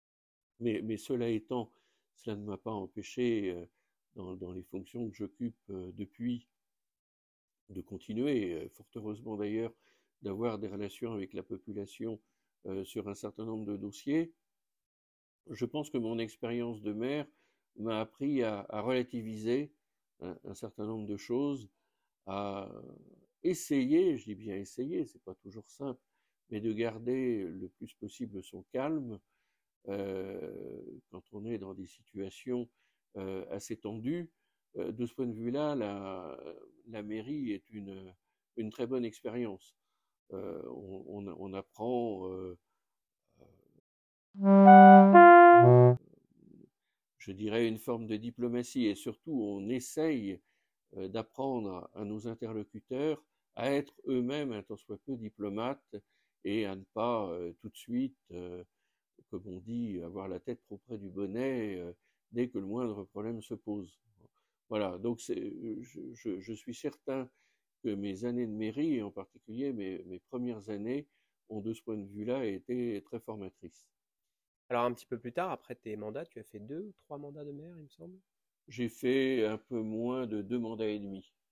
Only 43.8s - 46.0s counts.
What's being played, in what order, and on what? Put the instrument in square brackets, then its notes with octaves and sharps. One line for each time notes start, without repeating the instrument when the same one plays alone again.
[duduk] G3
[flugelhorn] F#5
F4
[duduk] B2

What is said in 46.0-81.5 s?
je dirais, une forme de diplomatie et surtout on essaye d'apprendre à nos interlocuteurs à être eux-mêmes un tant soit peu diplomates et à ne pas euh, tout de suite, euh, comme on dit, avoir la tête trop près du bonnet euh, dès que le moindre problème se pose. Voilà, donc je, je, je, suis certain que mes années de mairie, et en particulier mes, mes premières années, ont de ce point de vue-là été très formatrices. Alors un petit peu plus tard, après tes mandats, tu as fait deux ou trois mandats de maire, il me semble? J'ai fait un peu moins de deux mandats et demi.